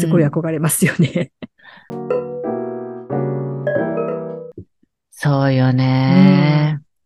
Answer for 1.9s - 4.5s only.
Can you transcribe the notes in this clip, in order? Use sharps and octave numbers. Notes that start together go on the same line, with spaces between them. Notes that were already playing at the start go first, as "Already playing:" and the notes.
Already playing: D3 F#3 A#3
B4
B2 A#3 E4 G4
C#3 G3 A#3 D4 F#4
D5
E3 G3 A#3 E4 G4 C#5
A#4
B4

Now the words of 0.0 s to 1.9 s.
すごい憧れますよね。